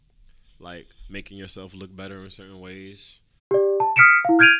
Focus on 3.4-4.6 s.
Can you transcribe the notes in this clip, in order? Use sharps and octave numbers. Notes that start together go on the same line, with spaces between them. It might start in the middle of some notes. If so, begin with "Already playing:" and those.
G4 D5
A5
D#6 F6 B6 C#7 D7 E7
E4 F5
F6 G6 G#6 D7 D#7 F7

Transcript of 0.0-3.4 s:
like making yourself look better in certain ways